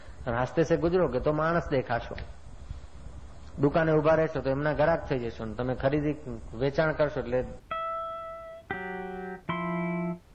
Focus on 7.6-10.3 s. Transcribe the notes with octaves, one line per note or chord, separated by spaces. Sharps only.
E5
F#3 G4
F3 E4 C6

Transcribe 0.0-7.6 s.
रास्ते से गुजरोगे तो मानस देखा छो દુકાને ઉભા રહેશો તો એમના ગ્રાહક થઈ જશો તમે ખરીદી વેચાણ કરશો એટલે